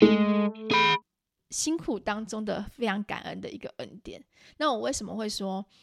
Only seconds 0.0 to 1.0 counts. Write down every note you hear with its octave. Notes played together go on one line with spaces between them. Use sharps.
G#3 A3
G#4 B5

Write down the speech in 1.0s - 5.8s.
辛苦当中的非常感恩的一个恩典。那我为什么会说